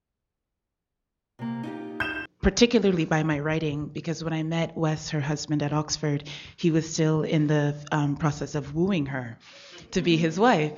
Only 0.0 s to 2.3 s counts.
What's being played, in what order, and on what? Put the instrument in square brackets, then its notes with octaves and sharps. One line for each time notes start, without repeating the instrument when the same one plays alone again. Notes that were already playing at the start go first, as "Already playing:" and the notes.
[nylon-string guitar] C3 A#3
D#4 F4 G4
[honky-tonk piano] G6 E7